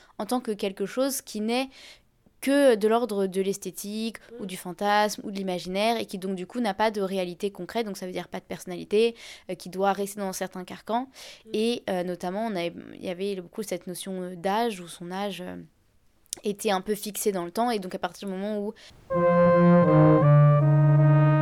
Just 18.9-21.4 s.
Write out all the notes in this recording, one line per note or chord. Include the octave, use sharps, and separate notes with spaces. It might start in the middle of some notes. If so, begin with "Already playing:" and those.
F3 C5
F3
D#3 C5
D3 D5
D3 D#4
D#4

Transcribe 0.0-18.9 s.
en tant que quelque chose qui n'est que de l'ordre de l'esthétique mm. ou du fantasme ou de l'imaginaire et qui donc du coup n'a pas de réalité concrète, donc ça veut dire pas de personnalité, euh, qui doit rester dans certains carcans. Mm. Et euh, notamment, on il y avait beaucoup cette notion euh, d'âge ou son âge était un peu fixée dans le temps et donc à partir du moment où